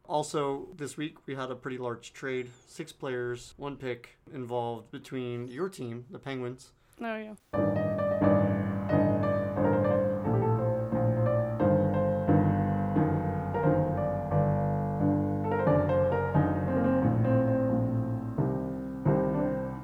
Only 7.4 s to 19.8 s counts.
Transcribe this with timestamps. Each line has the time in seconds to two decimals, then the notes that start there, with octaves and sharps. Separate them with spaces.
7.53 A1 G2 D#3 D5
7.76 D#5
7.98 D5
8.11 D#5
8.21 A1 G2 D#3 D5
8.89 A1 G2 D3 D#5
9.23 D5
9.56 A1 G2 D3 C5
9.64 A#4
9.73 C5
9.84 D5
9.91 C5
10.24 A#1 A2 A4
10.33 G4
10.42 A4
10.59 C5
10.92 A#1 A2 C5
11.17 C5
11.26 D5
11.60 G1 G2 D#3 C5
11.94 C5
12.28 G1 G2 D#3
12.96 G1 F#2 D#3
13.54 A#4
13.63 G1 F#2 D#3 C5
13.97 D5
14.31 G1 G2 D3 D5
14.99 G1 G2 D3
15.44 A4
15.51 A#4
15.59 C5
15.67 F#1 F#2 D3 D5
15.89 C5
16.12 A#4
16.34 F#1 F#2 D3 D#4
16.68 C4
16.76 A#3
16.84 C4
17.02 A#1 A2
17.24 C4
17.48 C4
17.69 A#1 A2
18.38 C2 C3 D#3
19.05 C2 C3 D#3 C4
19.34 D4
19.39 C4